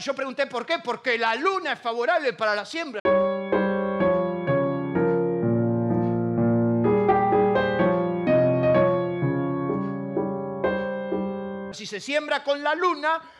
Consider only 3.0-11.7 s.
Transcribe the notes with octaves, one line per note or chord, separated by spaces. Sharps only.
G3 C#5
G3 C5
F3 C#5
C#3 C#5
F3 A#4
A#2
F3
A#2
G3 G#4
G4
G3 G#4
C5
F3 C#5
C3 D#5
D#5
F3 C#5
C#3
G3
G3
G3 C5
G3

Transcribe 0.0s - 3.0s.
Y yo pregunté, ¿por qué? Porque la luna es favorable para la siembra.